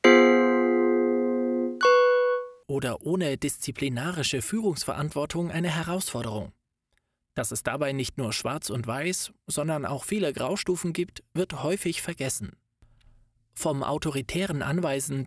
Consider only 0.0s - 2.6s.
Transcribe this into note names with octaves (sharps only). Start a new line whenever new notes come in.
B3 F4 G#4 C5 B6 C7
B4 C#6 F#6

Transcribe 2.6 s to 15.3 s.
oder ohne disziplinarische Führungsverantwortung eine Herausforderung. Dass es dabei nicht nur schwarz und weiß, sondern auch viele Graustufen gibt, wird häufig vergessen. Vom autoritären Anweisen